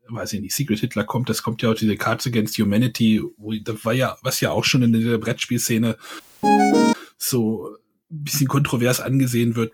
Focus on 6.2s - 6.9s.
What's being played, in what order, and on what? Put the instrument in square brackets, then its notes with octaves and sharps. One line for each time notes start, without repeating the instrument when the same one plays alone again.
[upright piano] G#3 C#4 [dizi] G#5
[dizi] F#5
[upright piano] A#3 D#4 [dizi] A#4